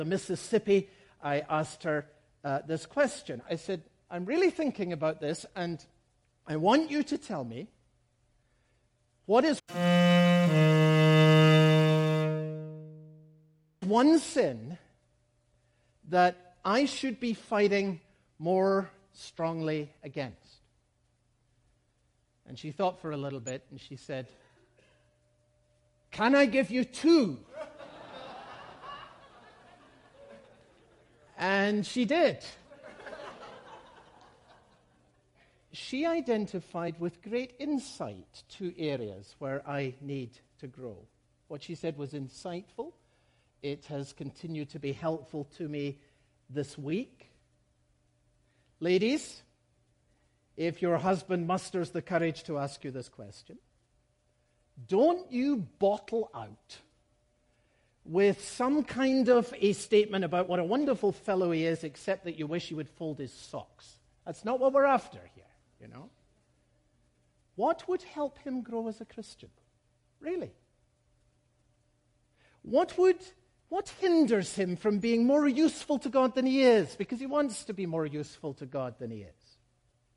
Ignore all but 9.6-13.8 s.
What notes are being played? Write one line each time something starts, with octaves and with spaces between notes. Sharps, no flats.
F3
D#3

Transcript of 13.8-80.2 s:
one sin that I should be fighting more strongly against? And she thought for a little bit, and she said, Can I give you two? And she did. she identified with great insight two areas where I need to grow. What she said was insightful. It has continued to be helpful to me this week. Ladies, if your husband musters the courage to ask you this question, don't you bottle out with some kind of a statement about what a wonderful fellow he is, except that you wish he would fold his socks. That's not what we're after here, you know. What would help him grow as a Christian? Really? What would what hinders him from being more useful to God than he is? Because he wants to be more useful to God than he is.